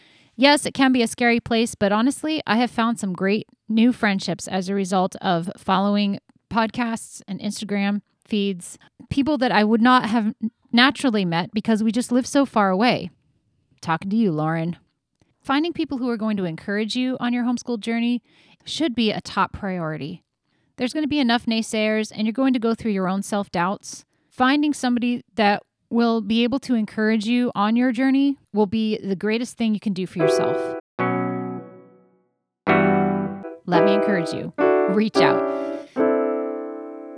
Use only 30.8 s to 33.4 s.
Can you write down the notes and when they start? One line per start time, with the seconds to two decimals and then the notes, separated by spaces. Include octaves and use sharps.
30.99 B2 F#3 C#4
32.67 G2 E3 G3 B3 F#4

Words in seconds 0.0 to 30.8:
Yes, it can be a scary place, but honestly, I have found some great new friendships as a result of following podcasts and Instagram feeds, people that I would not have naturally met because we just live so far away. Talking to you, Lauren. Finding people who are going to encourage you on your homeschool journey should be a top priority. There's going to be enough naysayers, and you're going to go through your own self doubts. Finding somebody that will be able to encourage you on your journey will be the greatest thing you can do for yourself.